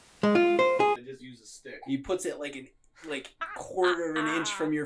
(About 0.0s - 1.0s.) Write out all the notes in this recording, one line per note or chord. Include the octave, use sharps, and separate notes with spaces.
G#3
F4
C5
G#4